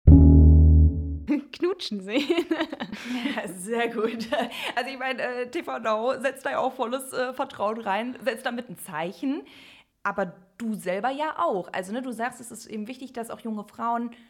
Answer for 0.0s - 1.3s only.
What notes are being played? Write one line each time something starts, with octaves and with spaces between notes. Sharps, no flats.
D#2 C#4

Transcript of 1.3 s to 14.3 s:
knutschen sehen. ja, sehr gut. Also ich meine, äh, TV Now setzt da ja auch volles äh, Vertrauen rein, setzt damit ein Zeichen. Aber du selber ja auch. Also ne, du sagst, es ist eben wichtig, dass auch junge Frauen